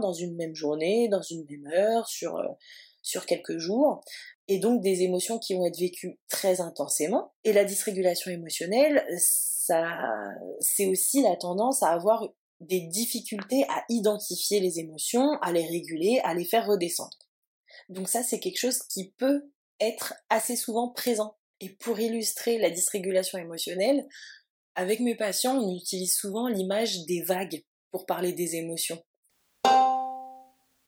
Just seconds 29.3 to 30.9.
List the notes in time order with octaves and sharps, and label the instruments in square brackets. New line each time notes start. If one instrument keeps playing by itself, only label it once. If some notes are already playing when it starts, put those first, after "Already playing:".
[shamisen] C4